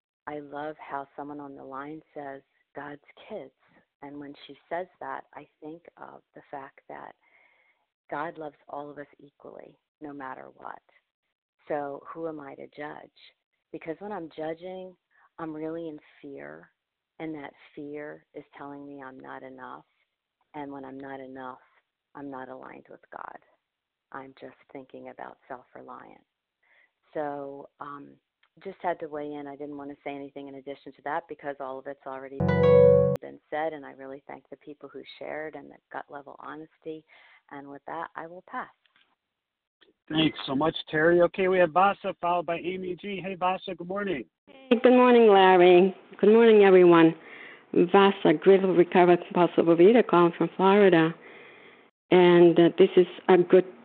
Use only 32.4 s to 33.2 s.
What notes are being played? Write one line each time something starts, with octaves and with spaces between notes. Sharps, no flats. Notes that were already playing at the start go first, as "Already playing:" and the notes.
Already playing: F#2 C#3 E3
B4
C#5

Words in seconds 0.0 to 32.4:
I love how someone on the line says God's kids. And when she says that, I think of the fact that God loves all of us equally, no matter what. So who am I to judge? Because when I'm judging, I'm really in fear and that fear is telling me I'm not enough. And when I'm not enough, I'm not aligned with God. I'm just thinking about self reliance. So, um, just had to weigh in. I didn't want to say anything in addition to that because all of it's already